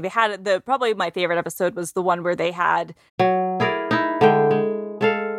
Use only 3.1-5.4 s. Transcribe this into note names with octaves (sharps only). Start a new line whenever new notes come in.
F#3
E4 G#4 A#4 D5
D#4 E4
D3 G#3 G5
G#3
G#3 A4 F5